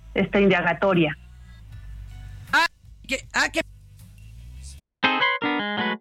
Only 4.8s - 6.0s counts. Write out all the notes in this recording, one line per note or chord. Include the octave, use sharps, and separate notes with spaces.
C4 D#4 G#4 A4 C5
B4 C#5 B5 C6
B3 D4 A#4
G#3
F#3 G#3 A3 F#4 B4